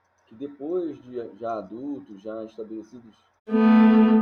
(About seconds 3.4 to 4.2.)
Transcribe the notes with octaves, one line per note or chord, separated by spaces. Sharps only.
A3 B3